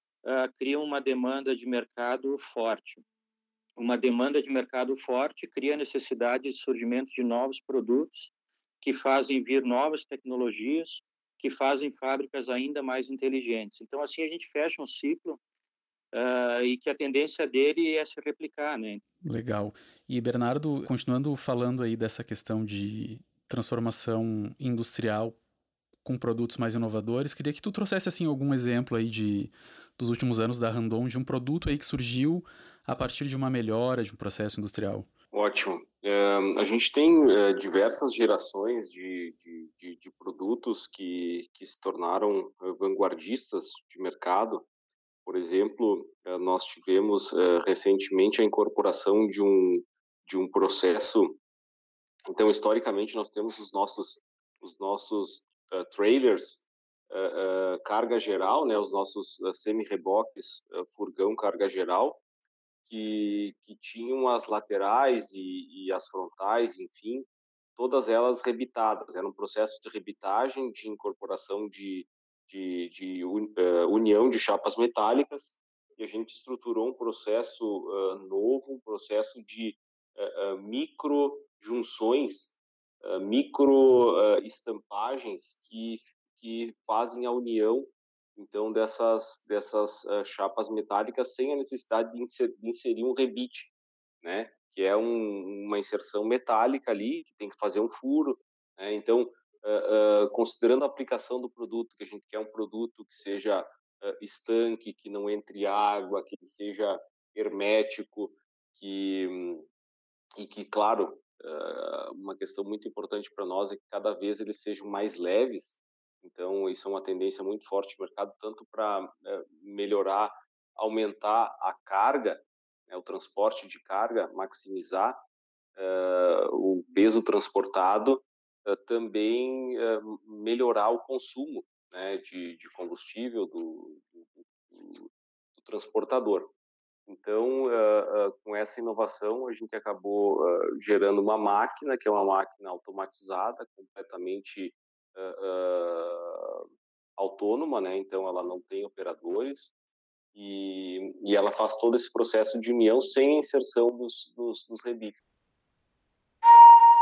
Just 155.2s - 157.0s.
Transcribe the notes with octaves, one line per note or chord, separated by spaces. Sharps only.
A#5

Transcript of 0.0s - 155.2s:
uh, criam uma demanda de mercado forte. Uma demanda de mercado forte cria necessidade de surgimento de novos produtos que fazem vir novas tecnologias que fazem fábricas ainda mais inteligentes. Então, assim, a gente fecha um ciclo uh, e que a tendência dele é se replicar, né? Legal. E, Bernardo, continuando falando aí dessa questão de transformação industrial com produtos mais inovadores, queria que tu trouxesse, assim, algum exemplo aí de, dos últimos anos da Randon, de um produto aí que surgiu a partir de uma melhora de um processo industrial. Ótimo. É, a gente tem é, diversas gerações de, de, de, de, produtos que, que se tornaram é, vanguardistas de mercado. Por exemplo, é, nós tivemos recentemente a incorporação de um, de um processo. Então, historicamente, nós temos os nossos, os nossos uh, trailers, uh, carga geral, né, os nossos semi-reboques, furgão carga geral, que, que tinham as laterais e, e as frontais, enfim, todas elas rebitadas. Era um processo de rebitagem, de incorporação de, de, de uh, união de chapas metálicas, e a gente estruturou um processo uh, novo, um processo de uh, micro junções, micro estampagens que, que fazem a união então dessas dessas uh, chapas metálicas sem a necessidade de inserir, de inserir um rebite, né? Que é um, uma inserção metálica ali que tem que fazer um furo. Né? Então, uh, uh, considerando a aplicação do produto, que a gente quer um produto que seja estanque, que não entre água, que seja hermético, que e que claro uma questão muito importante para nós é que cada vez eles sejam mais leves então, isso é uma tendência muito forte no mercado, tanto para é, melhorar, aumentar a carga, né, o transporte de carga, maximizar é, o peso transportado, é, também é, melhorar o consumo né, de, de combustível do, do, do, do transportador. Então, uh, uh, com essa inovação, a gente acabou uh, gerando uma máquina, que é uma máquina automatizada, completamente autônoma, né? Então ela não tem operadores e, e ela faz todo esse processo de união sem inserção dos, dos, dos rebites,